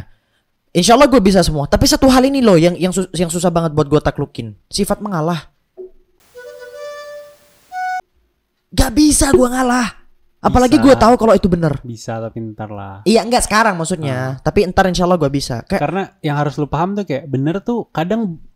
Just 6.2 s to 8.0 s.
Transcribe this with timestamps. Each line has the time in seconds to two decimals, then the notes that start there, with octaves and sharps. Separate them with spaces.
6.35 B4
6.45 D5
6.59 B4
6.73 D5
7.71 F#5